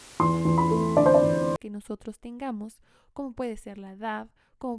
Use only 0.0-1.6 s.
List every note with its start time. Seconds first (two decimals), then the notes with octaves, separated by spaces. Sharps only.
0.20 E2 C6
0.45 E2
0.58 B5
0.71 A3
0.97 D3 D5
1.06 C5
1.14 D5
1.23 E2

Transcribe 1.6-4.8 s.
que nosotros tengamos, como puede ser la edad, como